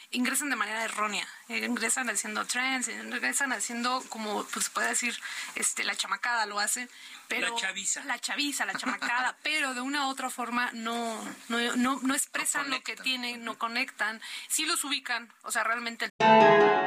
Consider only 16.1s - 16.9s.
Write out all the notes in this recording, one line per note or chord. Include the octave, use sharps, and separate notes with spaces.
A3 B3 A4
E3 G#3 G#4
C#4 F#4